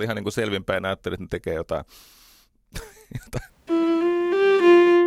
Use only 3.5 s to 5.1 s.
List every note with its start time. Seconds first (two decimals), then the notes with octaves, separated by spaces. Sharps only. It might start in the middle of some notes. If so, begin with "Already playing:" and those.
3.69 E4
4.01 F4
4.32 G4
4.63 F4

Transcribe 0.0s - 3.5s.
oli ihan niin kuin selvinpäin näytteli, että ne tekee jotain, jotain